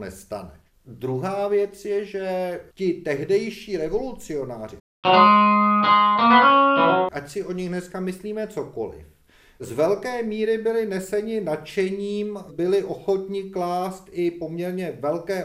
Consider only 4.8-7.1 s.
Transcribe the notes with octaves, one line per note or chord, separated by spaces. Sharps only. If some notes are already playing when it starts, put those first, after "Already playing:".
F#3
G#3
G#3
A#3
B3
C#4
E3
F#3